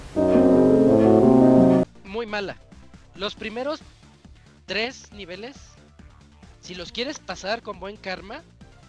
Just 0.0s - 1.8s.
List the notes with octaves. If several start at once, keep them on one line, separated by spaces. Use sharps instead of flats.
F#2 D#4
C4
C#3
A3
A2 C5
F#4
C3 A#3
D#4
F#3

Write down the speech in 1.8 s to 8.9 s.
muy mala. Los primeros tres niveles, si los quieres pasar con buen karma,